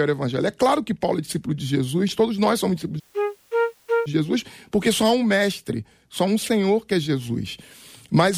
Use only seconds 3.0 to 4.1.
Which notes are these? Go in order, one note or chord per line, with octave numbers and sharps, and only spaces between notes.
G#4
A#4
A#4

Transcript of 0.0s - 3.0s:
era o Evangelho. É claro que Paulo é discípulo de Jesus, todos nós somos discípulos